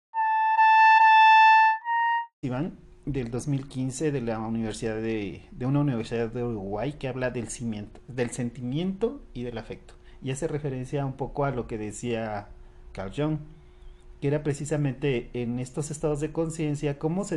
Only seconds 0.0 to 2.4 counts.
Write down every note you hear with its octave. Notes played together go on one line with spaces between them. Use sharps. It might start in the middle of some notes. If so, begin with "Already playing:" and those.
A5
A5
A5
A#5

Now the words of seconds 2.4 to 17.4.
Iván, del 2015 de la universidad de, de una universidad de Uruguay que habla del cimiento, del sentimiento y del afecto. Y hace referencia un poco a lo que decía Carl Jung, que era precisamente en estos estados de conciencia cómo se